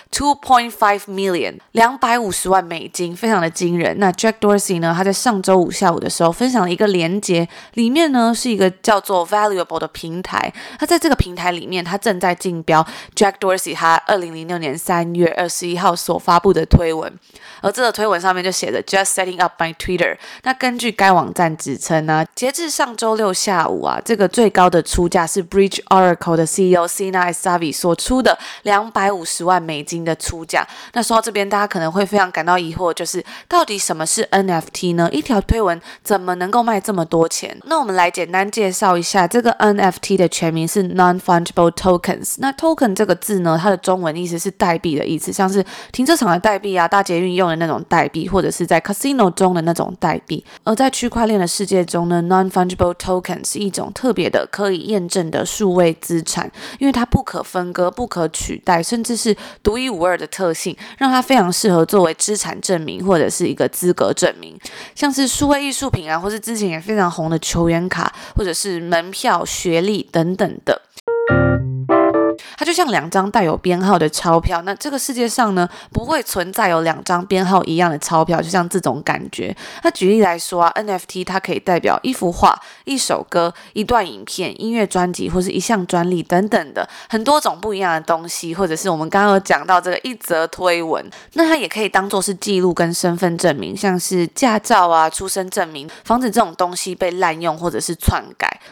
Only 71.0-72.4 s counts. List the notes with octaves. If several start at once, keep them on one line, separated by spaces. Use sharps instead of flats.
A#4
D#2 A#2 C4 D5 F6 A#6
C3
E4 G4 D5 E5 F5 C6
E4 A4 D5